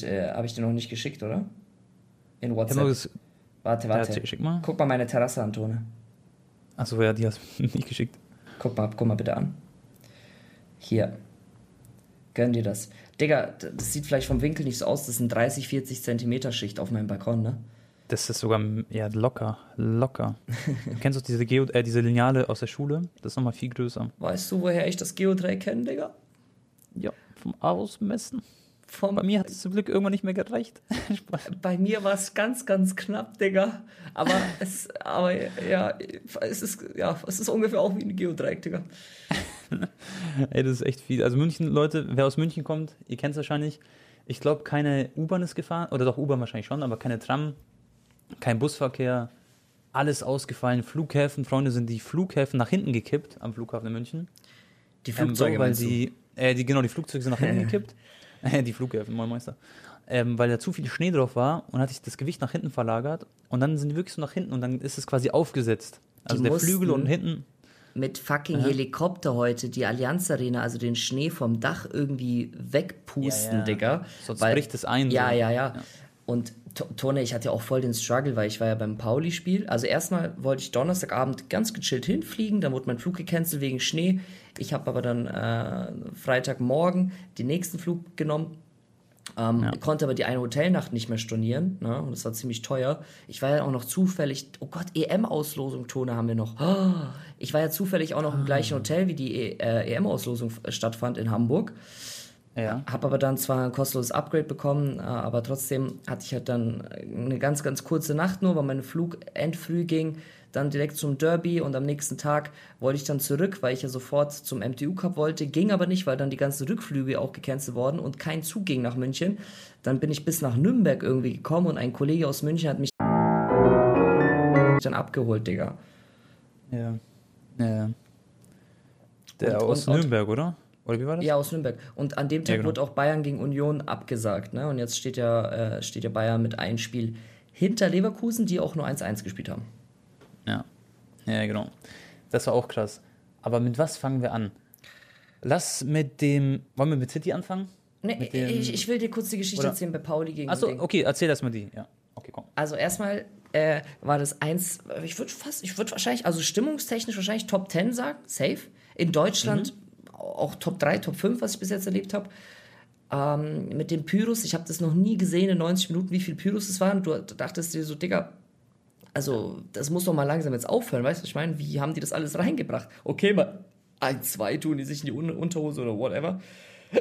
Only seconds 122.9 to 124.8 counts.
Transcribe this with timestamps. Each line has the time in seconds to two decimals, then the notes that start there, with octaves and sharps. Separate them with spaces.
123.00 A1 G#5
123.48 B1 C3 B4 A5 B5
123.65 F4 F#4 D#5
123.94 F2 C#4 E4 A#4 D#7
124.17 D3 A6
124.53 C#3 D#4 C#5 C#6 F6 B6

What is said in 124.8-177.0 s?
dann abgeholt, Digga. Ja. Ja. Der und, aus und, Nürnberg, oder? Oder wie war das? Ja, aus Nürnberg. Und an dem Tag ja, genau. wurde auch Bayern gegen Union abgesagt. Ne? Und jetzt steht ja, äh, steht ja Bayern mit einem Spiel hinter Leverkusen, die auch nur 1-1 gespielt haben. Ja. Ja, genau. Das war auch krass. Aber mit was fangen wir an? Lass mit dem. Wollen wir mit City anfangen? Nee, dem, ich, ich, will dir kurz die Geschichte oder? erzählen bei Pauli gegen. Achso, okay, erzähl das mal die. Ja. Okay, komm. Also erstmal äh, war das eins, ich würde fast, ich würde wahrscheinlich, also stimmungstechnisch wahrscheinlich Top 10 sagen, safe. In Deutschland mhm auch Top 3, Top 5, was ich bis jetzt erlebt habe. Ähm, mit dem Pyrus, ich habe das noch nie gesehen in 90 Minuten, wie viel Pyrus es waren. Du dachtest dir so, Digga, also das muss doch mal langsam jetzt aufhören, weißt du, ich meine, wie haben die das alles reingebracht? Okay, mal ein, zwei tun die sich in die Unterhose oder whatever.